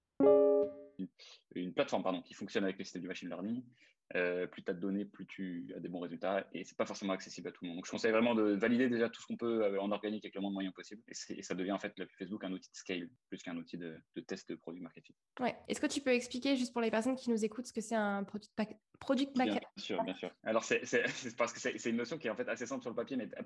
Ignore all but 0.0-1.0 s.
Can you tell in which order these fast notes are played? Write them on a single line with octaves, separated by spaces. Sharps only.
C#4 G#4 D5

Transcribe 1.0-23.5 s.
une, plateforme pardon qui fonctionne avec le système du machine learning, euh, plus tu as de données, plus tu as des bons résultats et c'est pas forcément accessible à tout le monde. Donc je conseille vraiment de valider déjà tout ce qu'on peut euh, en organique avec le moins de moyens possible et, ça devient en fait le Facebook un outil de scale plus qu'un outil de, de test de produit marketing. Ouais. Est-ce que tu peux expliquer, juste pour les personnes qui nous écoutent, ce que c'est un product, pack- product Bien market? sûr, bien sûr. Alors c'est parce que c'est une notion qui est en fait assez simple sur le papier mais